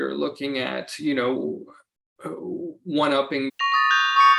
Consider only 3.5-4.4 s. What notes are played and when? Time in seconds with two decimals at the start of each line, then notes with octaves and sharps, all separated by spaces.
3.59 C#6 A#6 F7
3.72 C#6 D#6 A6
3.90 F#6 G6 F7
4.16 C#6 D#6 C#7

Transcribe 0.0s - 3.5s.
you're looking at, you know, one upping